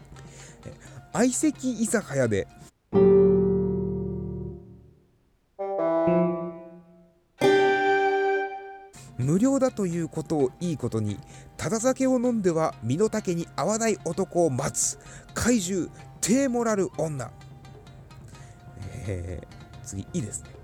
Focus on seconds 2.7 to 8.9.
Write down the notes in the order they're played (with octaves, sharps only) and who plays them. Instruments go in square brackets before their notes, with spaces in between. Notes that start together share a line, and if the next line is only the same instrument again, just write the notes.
[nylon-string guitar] D2 A#2 F#3 C#4 G4
[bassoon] G3
E3
[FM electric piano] F3
[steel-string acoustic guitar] D4 G4 [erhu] G5